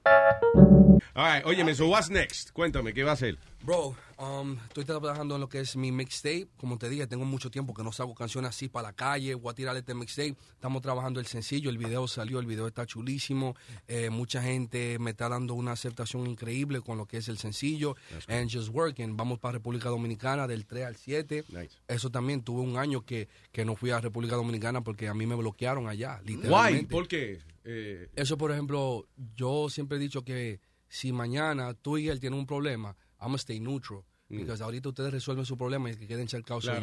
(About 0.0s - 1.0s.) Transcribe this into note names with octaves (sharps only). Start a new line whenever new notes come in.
C#5 E5 G#5 F6 A6
A#4
C#2 D3 F#3 G3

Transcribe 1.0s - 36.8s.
All right, óyeme, so what's next? Cuéntame, ¿qué va a hacer? Bro, um, estoy trabajando en lo que es mi mixtape. Como te dije, tengo mucho tiempo que no salgo canciones así para la calle. Voy a tirar este mixtape. Estamos trabajando el sencillo. El video salió, el video está chulísimo. Eh, mucha gente me está dando una aceptación increíble con lo que es el sencillo. And just working. Vamos para República Dominicana del 3 al 7. Eso también. Tuve un año que, que no fui a República Dominicana porque a mí me bloquearon allá, Why? literalmente. ¿Por qué? Eh, Eso, por ejemplo, yo siempre he dicho que si mañana tú y él tienen un problema, I'm gonna stay neutral. Porque ahorita ustedes resuelven su problema y que queden cercados soy Mm.